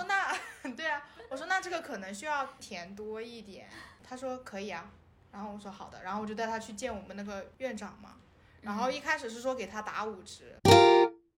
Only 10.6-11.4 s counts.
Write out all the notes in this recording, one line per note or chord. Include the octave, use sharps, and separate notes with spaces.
F4 G4 A#4